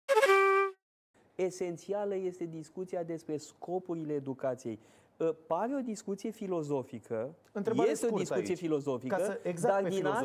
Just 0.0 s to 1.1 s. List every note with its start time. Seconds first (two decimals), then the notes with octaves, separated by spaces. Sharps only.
0.09 C#5
0.15 A4
0.21 C#5
0.27 G4